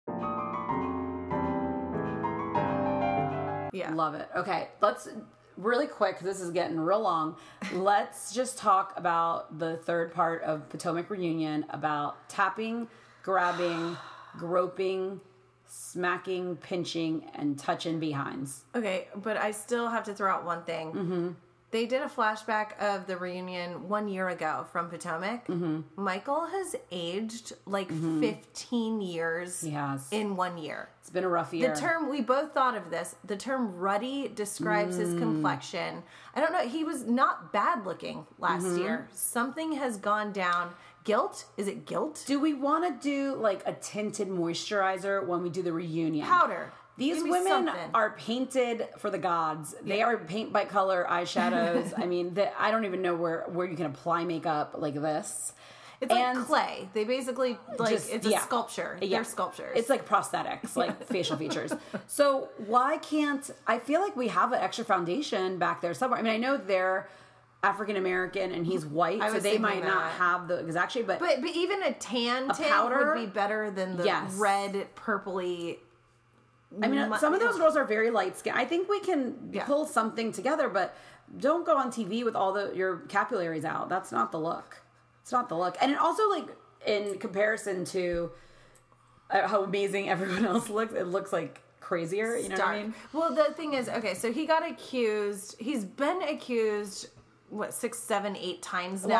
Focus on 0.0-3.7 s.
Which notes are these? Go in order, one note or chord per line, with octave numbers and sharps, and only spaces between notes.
A2 F3 A#3 D4
C#6 D#6
C6 D6
B5 C#6
F2 C#3 F#3 A#5 C6
E2 C#3 E3 G3 C4 A5 B5
A2 E3 G#3
A#5 C6
B5 C#6
G2 D3 G3 C4 G#5 A#5
G5 A5
F5 G5
G2 D3 G3 F5
E5 F#5
F#5 G#5